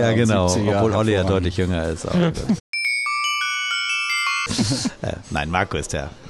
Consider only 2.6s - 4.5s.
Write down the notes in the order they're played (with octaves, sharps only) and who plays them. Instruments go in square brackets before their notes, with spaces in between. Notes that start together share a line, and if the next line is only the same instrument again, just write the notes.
[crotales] D7
C#7
D6
F#7
F#6
F6
E7
C7
C#6